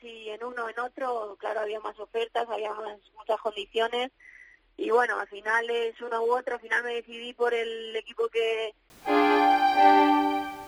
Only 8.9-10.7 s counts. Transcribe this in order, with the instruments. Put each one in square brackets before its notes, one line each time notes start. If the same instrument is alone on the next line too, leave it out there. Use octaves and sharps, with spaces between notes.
[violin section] D4 F4 G#4 G5
D4 G4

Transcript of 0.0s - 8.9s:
y en uno en otro, claro, había más ofertas, había más, muchas condiciones y bueno, al final es uno u otro, al final me decidí por el equipo que,